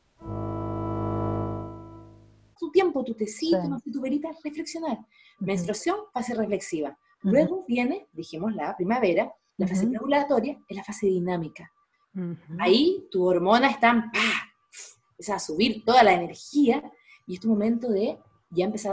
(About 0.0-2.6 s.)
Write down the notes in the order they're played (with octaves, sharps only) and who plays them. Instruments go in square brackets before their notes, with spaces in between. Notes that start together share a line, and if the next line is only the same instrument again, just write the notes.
[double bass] G#1 E4